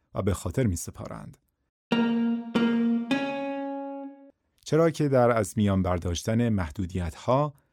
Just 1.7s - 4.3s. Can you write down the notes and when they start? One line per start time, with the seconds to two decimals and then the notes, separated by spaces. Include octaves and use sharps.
1.92 A#3
2.56 A#3
3.11 C#4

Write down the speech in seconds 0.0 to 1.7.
و به خاطر می سپارند.